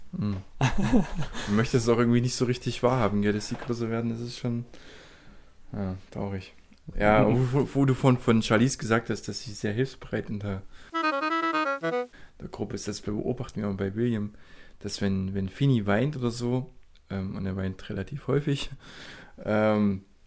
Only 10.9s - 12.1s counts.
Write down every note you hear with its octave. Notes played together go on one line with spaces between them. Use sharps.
E4
D#4
C#4
D#4
E4
E4
D#4
C#4
E3
B3